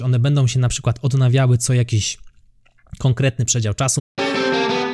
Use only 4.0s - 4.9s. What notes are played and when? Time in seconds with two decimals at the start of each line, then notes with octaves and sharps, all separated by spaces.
4.19 C#4 G4 A4
4.35 C4
4.53 A#3
4.70 B3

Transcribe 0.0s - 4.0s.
One będą się na przykład odnawiały co jakiś konkretny przedział czasu.